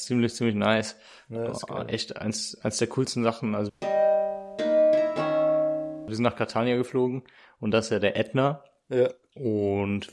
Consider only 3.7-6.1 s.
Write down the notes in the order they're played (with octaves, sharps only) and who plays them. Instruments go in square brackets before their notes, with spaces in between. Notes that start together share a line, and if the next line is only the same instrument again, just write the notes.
[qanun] G3 D#5
A#3 D#4 B4
E4 A#5
D#3 C#4 E5 F#5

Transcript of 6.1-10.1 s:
wir sind nach Catania geflogen und das ist ja der Ätna. Ja, Und